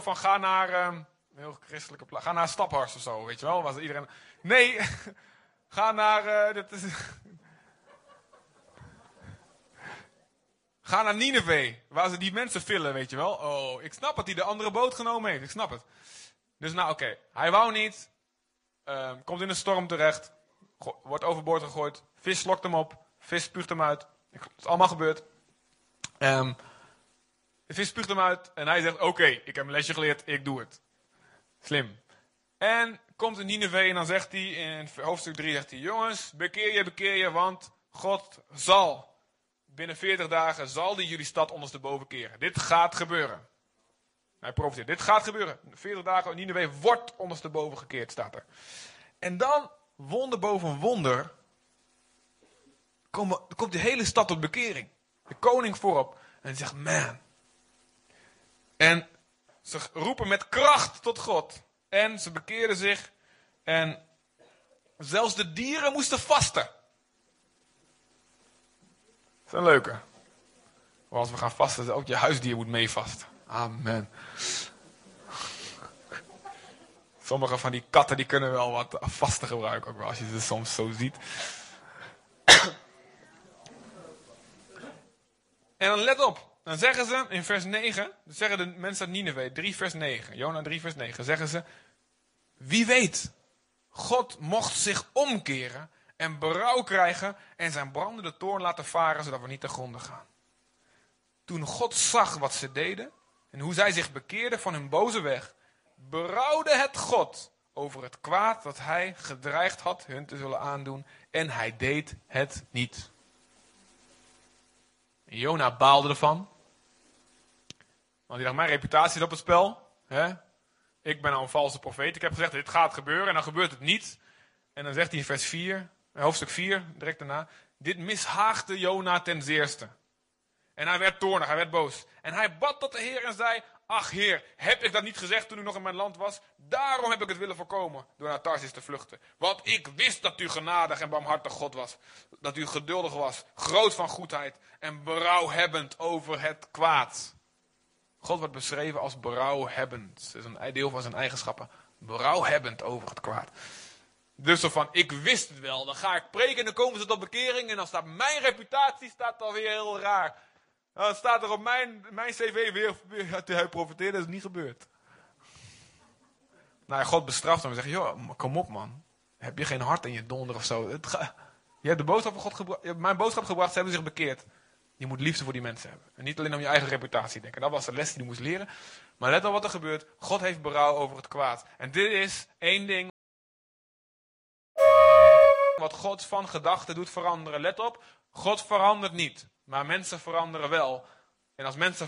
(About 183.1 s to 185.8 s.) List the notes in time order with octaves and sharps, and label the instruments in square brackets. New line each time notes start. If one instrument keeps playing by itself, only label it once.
[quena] C#5 [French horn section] D#5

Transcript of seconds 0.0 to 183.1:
van ga naar, um, heel christelijke plaats, ga naar Staphorst of zo, weet je wel. Was iedereen, nee, ga naar, dit is, Ga naar Nineveh, waar ze die mensen villen, weet je wel. Oh, ik snap dat hij de andere boot genomen heeft, ik snap het. Dus nou, oké, hij wou niet, uh, komt in een storm terecht, wordt overboord gegooid, vis slokt hem op, vis spuugt hem uit. Het is allemaal gebeurd. Um, de vis spuugt hem uit en hij zegt, oké, ik heb een lesje geleerd, ik doe het. Slim. En komt in Nineveh en dan zegt hij in hoofdstuk 3, zegt hij, jongens, bekeer je, bekeer je, want God zal binnen 40 dagen zal die jullie stad ondersteboven keren. Dit gaat gebeuren. Hij profiteert. Dit gaat gebeuren. 40 dagen Nineveh wordt ondersteboven gekeerd, staat er. En dan, wonder boven wonder, komt de hele stad tot bekering. De koning voorop. En zegt, man. En ze roepen met kracht tot God. En ze bekeerden zich. En zelfs de dieren moesten vasten. Dat is een leuke. Maar als we gaan vasten, ook je huisdier moet meevasten. Amen. Sommige van die katten die kunnen wel wat vasten gebruiken, ook wel, als je ze soms zo ziet. En dan let op. Dan zeggen ze in vers 9, zeggen de mensen uit Nineveh, 3 vers 9, Jona 3 vers 9, zeggen ze, wie weet, God mocht zich omkeren en berouw krijgen en zijn brandende toorn laten varen, zodat we niet te gronden gaan. Toen God zag wat ze deden en hoe zij zich bekeerden van hun boze weg, berouwde het God over het kwaad dat hij gedreigd had hun te zullen aandoen en hij deed het niet. Jona baalde ervan. Want hij dacht, mijn reputatie is op het spel. Hè? Ik ben nou een valse profeet. Ik heb gezegd, dit gaat gebeuren en dan gebeurt het niet. En dan zegt hij in vers 4, hoofdstuk 4, direct daarna. Dit mishaagde Jona ten zeerste. En hij werd toornig, hij werd boos. En hij bad tot de Heer en zei, ach Heer, heb ik dat niet gezegd toen ik nog in mijn land was? Daarom heb ik het willen voorkomen door naar Tarsis te vluchten. Want ik wist dat u genadig en barmhartig God was. Dat u geduldig was, groot van goedheid en berouwhebbend over het kwaad. God wordt beschreven als berouwhebbend. Dat is een deel van zijn eigenschappen. Berouwhebbend over het kwaad. Dus zo van, ik wist het wel. Dan ga ik preken en dan komen ze tot bekering. En dan staat mijn reputatie staat alweer heel raar. Dan staat er op mijn, mijn cv weer, weer hij profiteerde. Dat is niet gebeurd. Nou God bestraft hem en zegt, joh, kom op man. Heb je geen hart in je donder of zo? Het ga, je hebt de boodschap van God gebracht. Mijn boodschap gebracht, ze hebben zich bekeerd. Je moet liefde voor die mensen hebben. En niet alleen om je eigen reputatie denken. Dat was de les die je moest leren. Maar let op wat er gebeurt. God heeft berouw over het kwaad. En dit is één ding